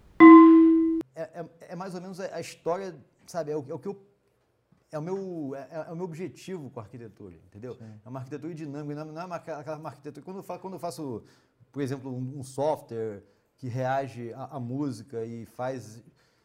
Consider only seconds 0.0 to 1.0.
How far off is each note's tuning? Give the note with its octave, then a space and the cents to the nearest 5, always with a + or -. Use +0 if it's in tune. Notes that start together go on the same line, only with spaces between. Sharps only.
E4 -20